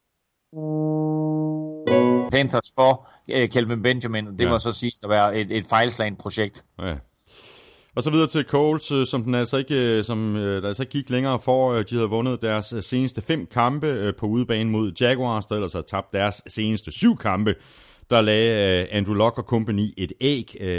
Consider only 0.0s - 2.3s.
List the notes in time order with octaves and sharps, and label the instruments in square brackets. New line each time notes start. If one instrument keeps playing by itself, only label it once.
[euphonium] D#3
[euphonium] B2 [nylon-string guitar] B4 C#5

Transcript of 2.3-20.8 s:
Panthers for øh, Kelvin Benjamin. Det Ja. må så sige at være et, et fejlslagent projekt. Ja. Og så videre til Coles, øh, som, den altså ikke, øh, som øh, der altså ikke gik længere for. De havde vundet deres seneste fem kampe på udebane mod Jaguars, der ellers havde tabt deres seneste syv kampe. Der lagde Andrew Luck og company et æg.